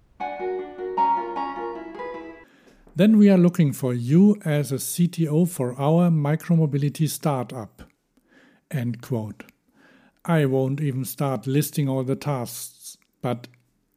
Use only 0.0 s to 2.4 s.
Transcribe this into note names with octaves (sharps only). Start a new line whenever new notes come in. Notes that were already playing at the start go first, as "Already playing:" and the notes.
D4 F#5 G#5
F#4 A#4
D4
F#4 A#4
C#4 G#5 A#5
F4 A#4
C#4 G#5 A#5
F4 A#4
E4
G#4 B4
E4